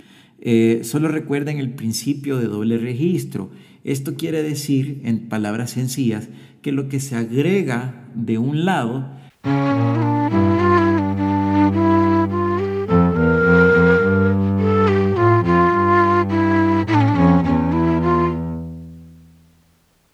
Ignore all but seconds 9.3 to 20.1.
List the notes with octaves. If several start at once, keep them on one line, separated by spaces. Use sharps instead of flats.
C#3 C#4
A#2
E4
D4
G2 E4
G2 F4
E4
D4
D4
E4
F4
G4
F2 A4
E2 A#4
F2
F2
G2
A4
G4
A2 F4
F2 F4
G2
E4
A2 E4
D4
C#4
D4
F2 C#4
E2 C#4
E4
F4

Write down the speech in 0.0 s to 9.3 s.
Eh, solo recuerden el principio de doble registro. Esto quiere decir, en palabras sencillas, que lo que se agrega de un lado